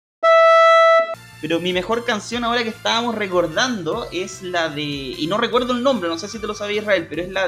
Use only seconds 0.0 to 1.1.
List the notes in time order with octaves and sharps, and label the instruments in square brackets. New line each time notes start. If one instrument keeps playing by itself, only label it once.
[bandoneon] E5